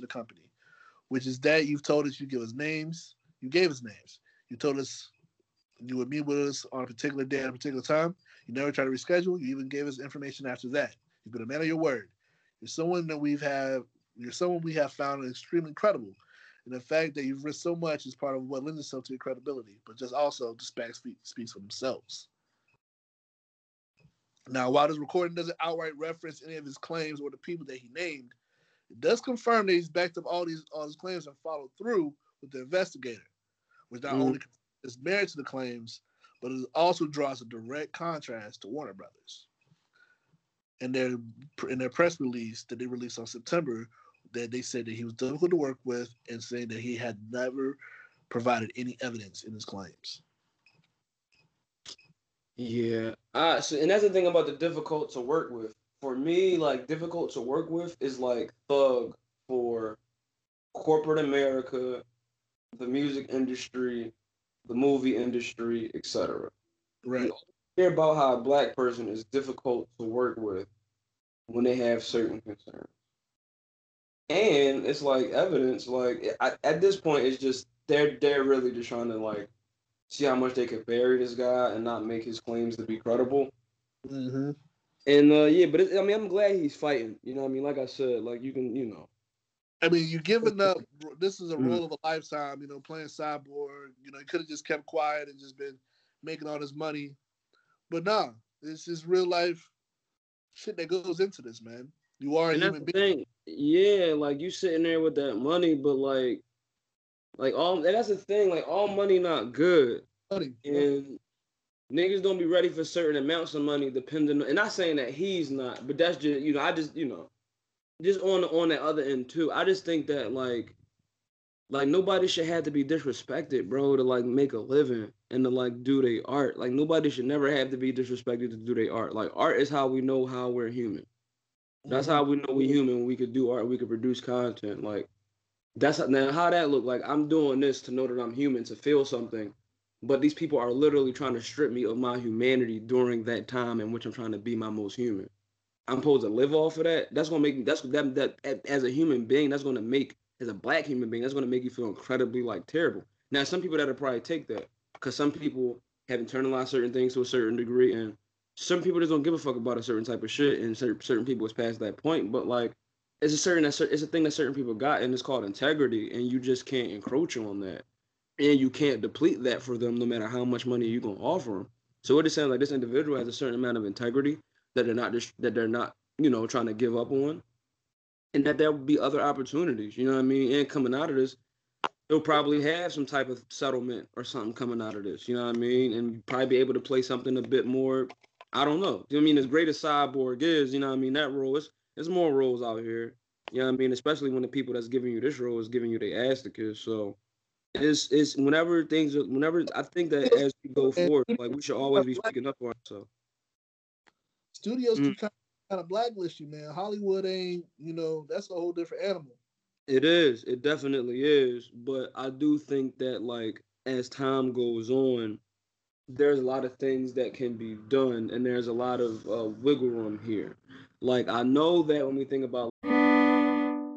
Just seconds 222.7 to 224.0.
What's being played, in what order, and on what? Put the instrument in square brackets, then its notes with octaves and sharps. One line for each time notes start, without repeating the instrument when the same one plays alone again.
[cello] B3 D4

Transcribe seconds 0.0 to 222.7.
the company, which is that you've told us you give us names. You gave us names. You told us you would meet with us on a particular day at a particular time. You never tried to reschedule. You even gave us information after that. You've been a man of your word. You're someone that we've have. You're someone we have found extremely credible. And the fact that you've risked so much is part of what lends itself to your credibility, but just also the speaks, speaks for themselves. Now, while this recording doesn't outright reference any of his claims or the people that he named, it does confirm that he's backed up all these all his claims and followed through with the investigator, which not Mhm. only is married to the claims, but it also draws a direct contrast to Warner Brothers. And their in their press release that they released on September, that they said that he was difficult to work with and saying that he had never provided any evidence in his claims. Yeah. Uh, so, and that's the thing about the difficult to work with. For me, like difficult to work with is like thug for corporate America, the music industry, the movie industry, etc. Right. Hear about how a black person is difficult to work with when they have certain concerns. And it's like evidence, like I, at this point, it's just they're they're really just trying to like see how much they could bury this guy and not make his claims to be credible. Mm-hmm. And uh, yeah, but it, I mean, I'm glad he's fighting. You know, what I mean, like I said, like you can, you know, I mean, you're giving up. This is a Mm. role of a lifetime. You know, playing cyborg. You know, he could have just kept quiet and just been making all this money, but nah, this is real life shit that goes into this, man. You are a and that's human being. thing. Yeah, like you sitting there with that money, but like, like all and that's the thing. Like all money not good. Money. and niggas don't be ready for certain amounts of money depending on, and not saying that he's not but that's just you know i just you know just on on that other end too. I just think that like like nobody should have to be disrespected bro to like make a living and to like do their art. Like nobody should never have to be disrespected to do their art. Like art is how we know how we're human. That's how we know we human we could do art we could produce content. Like that's now how that look like i'm doing this to know that i'm human to feel something but these people are literally trying to strip me of my humanity during that time in which I'm trying to be my most human. I'm supposed to live off of that. That's gonna make me. That's that that as a human being. That's gonna make as a black human being. That's gonna make you feel incredibly like terrible. Now, some people that'll probably take that because some people have internalized certain things to a certain degree, and some people just don't give a fuck about a certain type of shit, and certain certain people is past that point. But like, it's a certain it's a thing that certain people got, and it's called integrity, and you just can't encroach on that and you can't deplete that for them no matter how much money you're gonna offer them. So it is saying like this individual has a certain amount of integrity that they're not just that they're not you know trying to give up on, and that there will be other opportunities. You know what I mean? And coming out of this, they'll probably have some type of settlement or something coming out of this. You know what I mean? And probably be able to play something a bit more. I don't know. You know what I mean? As great as Cyborg is, you know what I mean? That role is there's more roles out here. You know what I mean? Especially when the people that's giving you this role is giving you the ass to kiss. So it's it's whenever things are whenever I think that as we go forward, like we should always be speaking up for ourselves. Studios Mm. kind of blacklist you, man. Hollywood ain't, you know, that's a whole different animal. It is, it definitely is. But I do think that like as time goes on, there's a lot of things that can be done, and there's a lot of uh, wiggle room here. Like I know that when we think about